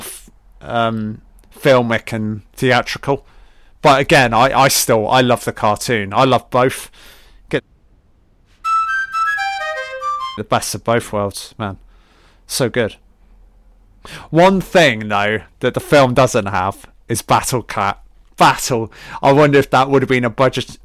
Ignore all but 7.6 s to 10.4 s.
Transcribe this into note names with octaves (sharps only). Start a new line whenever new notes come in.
E6
G6
E6
G#6
G5
D#5
C5
D6
C6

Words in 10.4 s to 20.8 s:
the best of both worlds, man. So good. One thing though that the film doesn't have is Battle Cat. Battle. I wonder if that would have been a budget